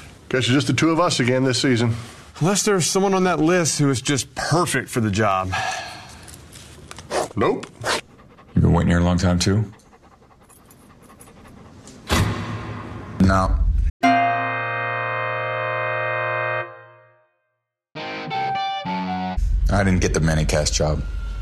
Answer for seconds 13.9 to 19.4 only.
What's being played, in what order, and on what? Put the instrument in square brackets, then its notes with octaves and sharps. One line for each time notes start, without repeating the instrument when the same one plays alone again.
[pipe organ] A#2 C5 D#5 [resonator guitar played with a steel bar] C4 F5
[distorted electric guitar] D#3 C4
[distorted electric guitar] C2 A4 [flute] G5
[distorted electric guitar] D5
[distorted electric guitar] F#2 F#3 [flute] A5
[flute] F#5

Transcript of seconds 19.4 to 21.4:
I didn't get the ManningCast job.